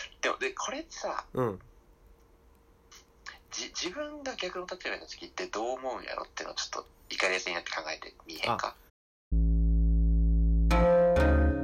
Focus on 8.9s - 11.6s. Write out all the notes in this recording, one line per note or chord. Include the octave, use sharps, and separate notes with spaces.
A1
F3 E4
D2 C#3 D#4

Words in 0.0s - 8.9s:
でも、で、これってさ、うんじ、自分が逆の立場の時ってどう思うんやろっていうのをちょっと、イカレスになって考えてみえへんか？